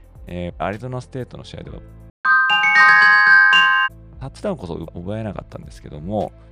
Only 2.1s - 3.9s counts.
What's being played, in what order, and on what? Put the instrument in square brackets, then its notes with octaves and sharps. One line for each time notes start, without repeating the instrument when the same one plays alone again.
[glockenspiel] C6 D#6 G6
G#5 F7
C#7
C6 D#6 G6 A#6
G#6
C6 G#6
G6
C6 F7